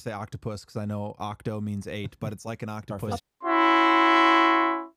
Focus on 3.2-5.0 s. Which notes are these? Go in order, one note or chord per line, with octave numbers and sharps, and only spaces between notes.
C#4 E4 F#4 C6